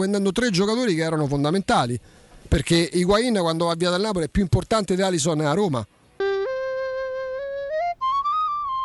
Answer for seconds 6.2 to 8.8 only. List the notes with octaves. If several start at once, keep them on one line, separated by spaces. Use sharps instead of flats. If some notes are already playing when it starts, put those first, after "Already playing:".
Already playing: G4
C5
C#5
D#5
F5
C6
C#6
D6
D#6
D6
C#6
C6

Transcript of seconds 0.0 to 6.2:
vendendo tre giocatori che erano fondamentali. Perché Higuain quando va via dal Napoli è più importante di Alisson a Roma.